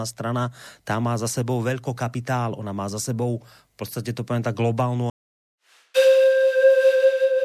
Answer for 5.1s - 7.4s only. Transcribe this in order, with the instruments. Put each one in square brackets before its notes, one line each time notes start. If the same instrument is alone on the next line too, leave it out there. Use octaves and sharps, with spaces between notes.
[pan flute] C5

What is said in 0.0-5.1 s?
strana, tá má za sebou kapitál, ona má za sebou v podstate to poviem tak globálnu